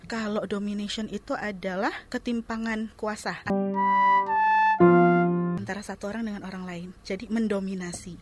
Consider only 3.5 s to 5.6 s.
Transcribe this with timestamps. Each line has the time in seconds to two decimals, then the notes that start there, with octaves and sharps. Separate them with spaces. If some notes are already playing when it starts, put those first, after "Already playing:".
Already playing: G3 G4
3.77 B5
4.29 A5
4.80 F3 F4 F5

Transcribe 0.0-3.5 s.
Kalau domination itu adalah ketimpangan kuasa mm-hmm.